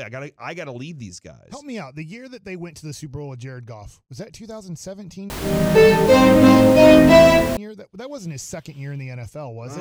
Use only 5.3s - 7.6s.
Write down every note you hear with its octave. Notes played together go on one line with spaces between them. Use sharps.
E2 D#3 G3 D#4
A4
A2 G3 C4 D#4 C5
C4 C5
E2 B2 A3 C4 D#4 D#5
E4 E5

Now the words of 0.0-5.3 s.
I got to. I got to lead these guys." Help me out. The year that they went to the Super Bowl with Jared Goff was that 2017